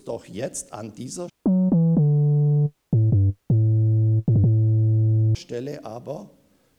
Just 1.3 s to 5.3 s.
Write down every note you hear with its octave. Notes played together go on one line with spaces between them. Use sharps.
F#3
E3
D3
A2
G2
A2
A2
G2
A2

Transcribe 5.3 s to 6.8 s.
Stelle aber